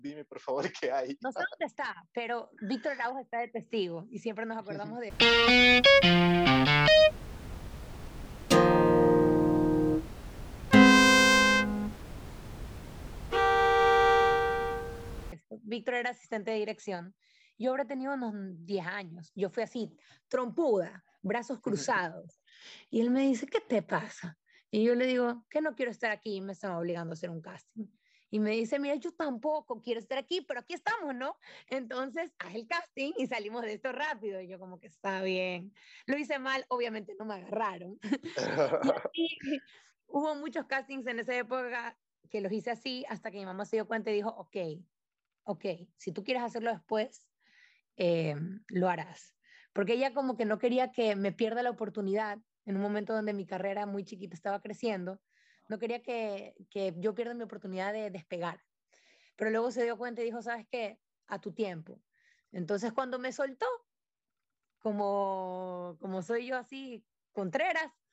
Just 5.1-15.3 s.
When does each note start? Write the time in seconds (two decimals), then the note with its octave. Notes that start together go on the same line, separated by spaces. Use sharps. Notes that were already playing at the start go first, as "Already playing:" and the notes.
5.22 A#3
5.48 B3
5.86 C#5
6.04 F3
6.47 C3
6.67 D3
6.88 D#5
8.50 D#2 A#2 D#3 F3
10.73 G#3 B3 C4 C5
13.31 G4 A#4